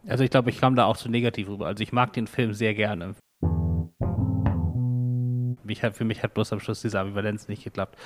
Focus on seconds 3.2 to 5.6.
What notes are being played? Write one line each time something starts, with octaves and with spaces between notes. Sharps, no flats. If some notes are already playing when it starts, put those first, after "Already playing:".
E2 G2 D3
E1 G2 B2 F3
D#1 G2 A#3 C4
E2 G2 D3 B3
B2